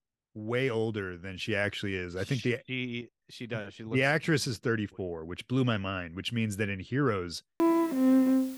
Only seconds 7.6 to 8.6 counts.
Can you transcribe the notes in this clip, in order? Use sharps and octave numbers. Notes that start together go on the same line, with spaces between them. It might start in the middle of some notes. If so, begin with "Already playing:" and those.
Already playing: E4
C4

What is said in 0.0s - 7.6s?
way older than she actually is. I think the she she does. She looks the actress is 34 which blew my mind which means that in heroes